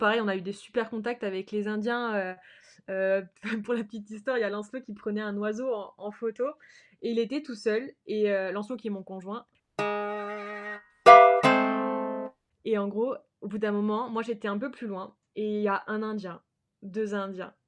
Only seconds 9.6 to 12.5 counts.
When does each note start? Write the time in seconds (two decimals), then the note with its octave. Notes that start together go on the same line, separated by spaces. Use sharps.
9.79 G#3
11.06 G4 B4 E5 F5
11.43 G#3 A3 C4 C5